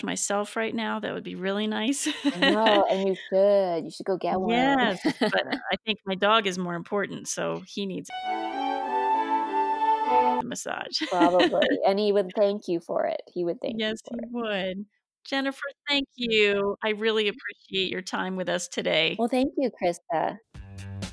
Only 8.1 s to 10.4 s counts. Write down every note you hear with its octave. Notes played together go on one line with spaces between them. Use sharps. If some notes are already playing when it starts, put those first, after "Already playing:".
Already playing: F#5
A3 E4 G4
C#4 F#4 A4 G5
B3 D4 G4 A5
A3 C#4 E4 A4
D4 G4 A5
D4 A4
B3 D4 A4